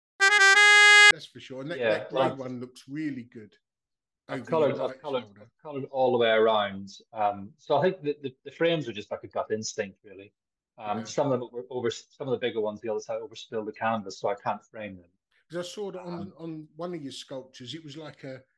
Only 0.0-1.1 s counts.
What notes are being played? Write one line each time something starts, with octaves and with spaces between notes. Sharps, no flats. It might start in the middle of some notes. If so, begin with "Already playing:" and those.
G4
G#4
G4
G#4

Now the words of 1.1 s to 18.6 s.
That's for sure. And that, yeah, that grey one looks really good. I've coloured, I've coloured, I've coloured all the way around. Um, so I think the, the, the, frames are just like a gut instinct, really. Um, yeah. Some of them were over, some of the bigger ones, the other side overspilled the canvas, so I can't frame them. Because I saw that on um, on one of your sculptures, it was like a